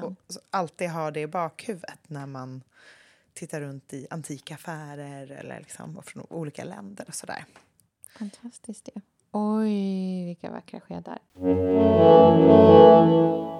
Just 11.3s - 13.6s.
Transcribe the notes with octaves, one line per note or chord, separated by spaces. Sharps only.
F#2
F#2
A3
E3
F#2
F#2
A3
E3